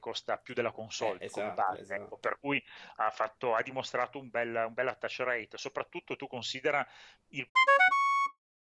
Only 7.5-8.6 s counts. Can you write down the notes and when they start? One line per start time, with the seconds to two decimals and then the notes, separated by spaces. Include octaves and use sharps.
7.56 C6
7.68 C#5
7.79 F#5
7.91 C#6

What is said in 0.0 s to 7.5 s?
costa più della console eh, esatto, base, esatto. ecco, per cui ha, fatto, ha dimostrato un bel, un bel attach rate soprattutto tu considera il